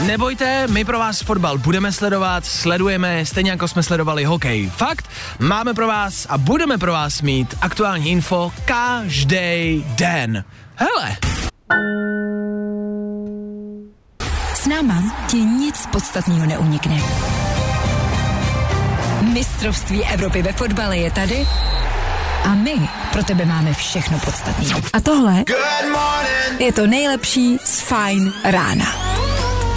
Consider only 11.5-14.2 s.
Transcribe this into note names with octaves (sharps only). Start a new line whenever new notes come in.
G#3 F6 F#6 A6